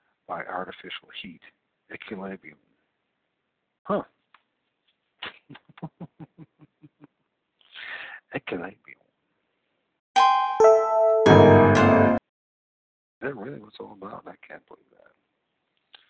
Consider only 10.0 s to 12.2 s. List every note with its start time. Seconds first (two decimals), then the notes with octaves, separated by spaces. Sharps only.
10.16 G5 G#5 C6
10.60 A4 E5
11.26 G1 G#2 A#4 F#5 G#5 A#5
11.75 A#3 C4 F4 C5 F#5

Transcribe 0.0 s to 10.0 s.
by artificial heat. Eclebium. Huh. Eclebium.